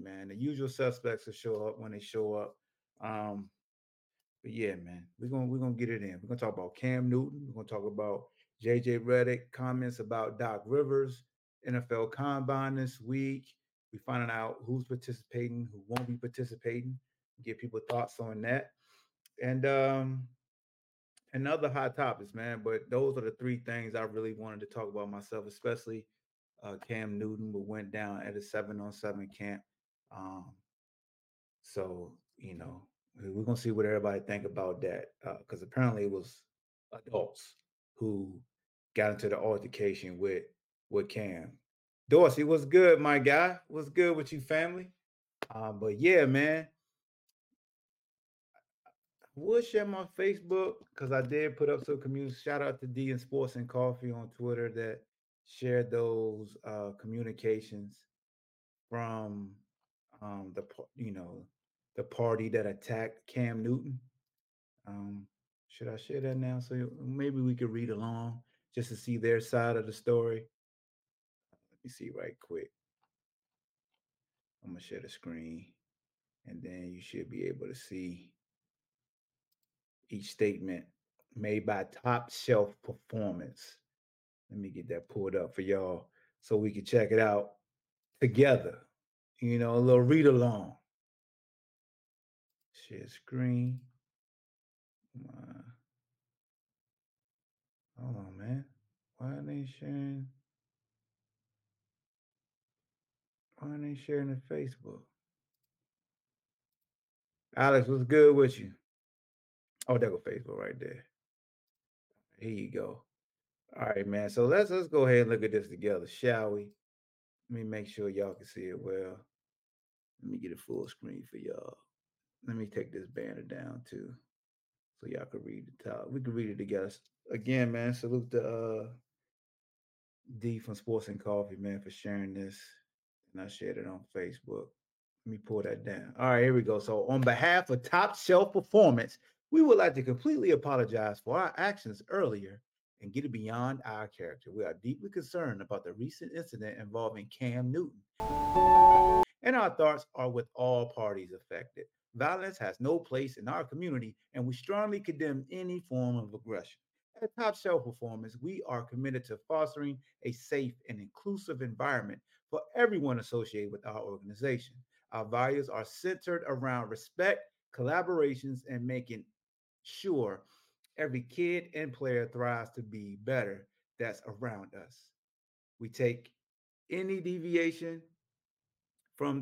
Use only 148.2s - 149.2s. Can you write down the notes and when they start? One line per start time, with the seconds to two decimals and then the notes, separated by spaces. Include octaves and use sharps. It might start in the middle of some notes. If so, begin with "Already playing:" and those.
Already playing: A3 G5
148.29 D4
148.55 F#3 A5
148.66 A5
148.75 G5
148.82 F#3
148.90 F#5 G5
149.08 A3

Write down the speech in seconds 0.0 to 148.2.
man. The usual suspects will show up when they show up. Um, but yeah, man, we're gonna we're gonna get it in. We're gonna talk about Cam Newton. We're gonna talk about JJ Redick comments about Doc Rivers, NFL Combine this week. We finding out who's participating, who won't be participating. Get people thoughts on that, and um, and other hot topics, man. But those are the three things I really wanted to talk about myself, especially uh, Cam Newton but went down at a seven on seven camp. Um, so you know we're gonna see what everybody think about that because uh, apparently it was adults who got into the altercation with with Cam. Dorsey, what's good, my guy? What's good with you, family? Um, but yeah, man. We'll share my Facebook because I did put up some community. Shout out to D and Sports and Coffee on Twitter that shared those uh, communications from um, the you know the party that attacked Cam Newton. Um, should I share that now? So maybe we could read along just to see their side of the story. Let me see right quick. I'm gonna share the screen, and then you should be able to see each statement made by Top Shelf Performance. Let me get that pulled up for y'all so we can check it out together. You know, a little read along. Share screen. Hold on, man. Why are they sharing? Why are they sharing the Facebook? Alex, what's good with you? Oh, there go Facebook right there. Here you go. All right, man. So let's let's go ahead and look at this together, shall we? Let me make sure y'all can see it well. Let me get a full screen for y'all. Let me take this banner down too, so y'all can read the top. We can read it together. Again, man. Salute to uh, D from Sports and Coffee, man, for sharing this, and I shared it on Facebook. Let me pull that down. All right, here we go. So, on behalf of Top Shelf Performance, we would like to completely apologize for our actions earlier and get it beyond our character. We are deeply concerned about the recent incident involving Cam Newton,